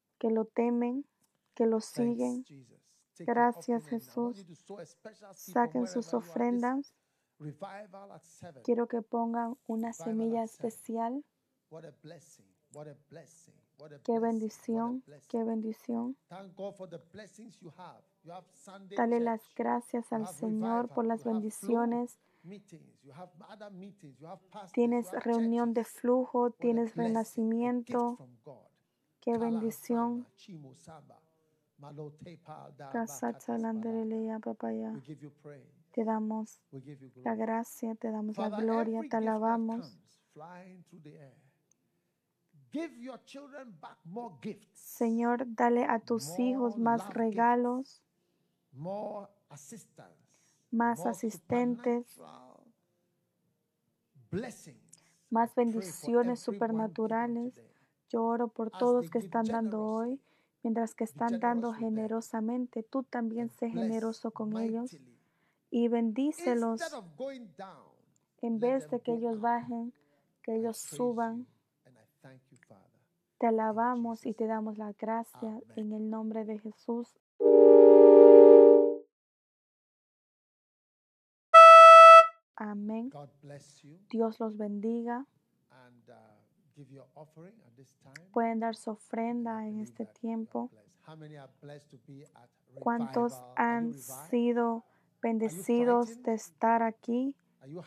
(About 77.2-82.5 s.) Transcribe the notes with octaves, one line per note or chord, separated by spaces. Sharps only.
D4 G4 G#4 A#4
E5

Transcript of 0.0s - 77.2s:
que lo temen, que lo siguen. Gracias, Jesús. Saquen sus ofrendas. Quiero que pongan una semilla especial. Qué bendición, qué bendición. Dale las gracias al Señor por las bendiciones. Tienes reunión de flujo, tienes renacimiento. Qué bendición. Te damos la gracia, te damos la gloria, te alabamos. Señor, dale a tus hijos más regalos, más asistentes, más bendiciones supernaturales. Yo oro por todos que están dando hoy, mientras que están dando generosamente. Tú también sé generoso con ellos y bendícelos en vez de que ellos bajen, que ellos suban. Te alabamos y te damos la gracia en el nombre de Jesús.